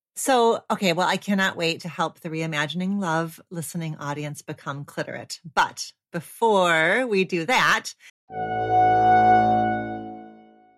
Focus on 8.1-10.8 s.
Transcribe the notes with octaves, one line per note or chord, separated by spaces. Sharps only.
A1 F#5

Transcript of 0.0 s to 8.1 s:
So, okay, well, I cannot wait to help the Reimagining Love listening audience become cliterate. But before we do that,